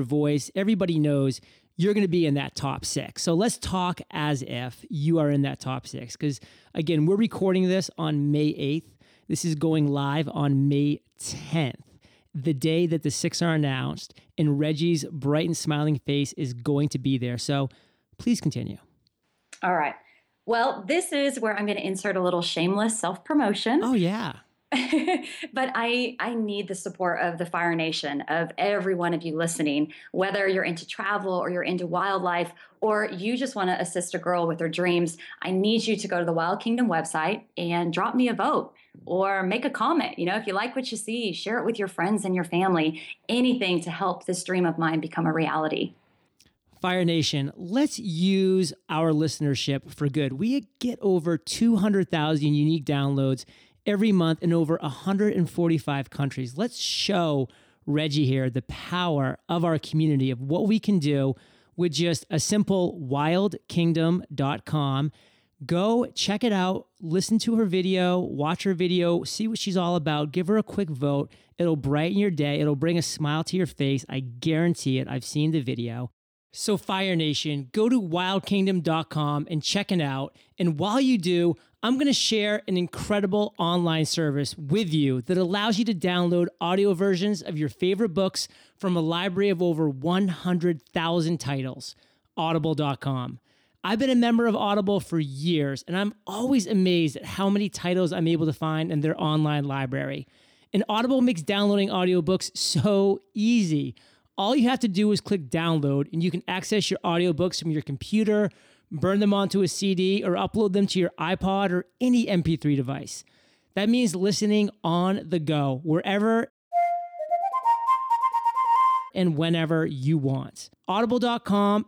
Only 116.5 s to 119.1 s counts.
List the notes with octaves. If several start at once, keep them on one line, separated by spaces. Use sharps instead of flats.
F5
D#5
F5
G5
C6
A#5
C6
A#5
C6
A#5
A#5
C6
A#5
C6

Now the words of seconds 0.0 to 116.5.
voice. Everybody knows you're going to be in that top six. So let's talk as if you are in that top six. Because again, we're recording this on May 8th. This is going live on May 10th the day that the six are announced, and Reggie's bright and smiling face is going to be there. So please continue. All right. Well, this is where I'm going to insert a little shameless self promotion. Oh, yeah. but I I need the support of the Fire Nation, of every one of you listening, whether you're into travel or you're into wildlife or you just want to assist a girl with her dreams. I need you to go to the Wild Kingdom website and drop me a vote or make a comment. You know, if you like what you see, share it with your friends and your family. Anything to help this dream of mine become a reality. Fire Nation, let's use our listenership for good. We get over 200,000 unique downloads every month in over 145 countries. Let's show Reggie here the power of our community, of what we can do with just a simple wildkingdom.com. Go check it out, listen to her video, watch her video, see what she's all about, give her a quick vote. It'll brighten your day, it'll bring a smile to your face. I guarantee it. I've seen the video. So, Fire Nation, go to wildkingdom.com and check it out. And while you do, I'm going to share an incredible online service with you that allows you to download audio versions of your favorite books from a library of over 100,000 titles. Audible.com. I've been a member of Audible for years, and I'm always amazed at how many titles I'm able to find in their online library. And Audible makes downloading audiobooks so easy. All you have to do is click download, and you can access your audiobooks from your computer, burn them onto a CD, or upload them to your iPod or any MP3 device. That means listening on the go, wherever